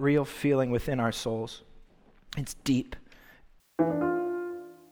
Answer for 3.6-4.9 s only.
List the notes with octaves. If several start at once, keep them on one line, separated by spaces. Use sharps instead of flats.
E3
D4
F4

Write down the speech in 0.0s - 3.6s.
real feeling within our souls. It's deep.